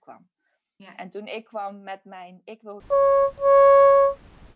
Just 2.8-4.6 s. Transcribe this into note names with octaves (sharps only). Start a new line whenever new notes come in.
C#5
C#5